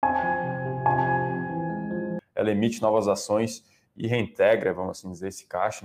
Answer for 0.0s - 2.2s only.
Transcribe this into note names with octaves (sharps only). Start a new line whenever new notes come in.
C4 G#5
F3
C3
C3
F3 G#5
F3
C4
E3
G#3
F3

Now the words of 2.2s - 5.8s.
ela emite novas ações e reintegra, vamos assim dizer, esse caixa.